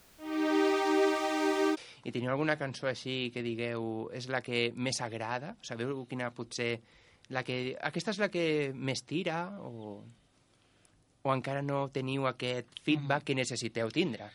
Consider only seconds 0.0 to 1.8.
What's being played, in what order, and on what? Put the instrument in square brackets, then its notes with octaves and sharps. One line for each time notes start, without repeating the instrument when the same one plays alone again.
[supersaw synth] D#4 G4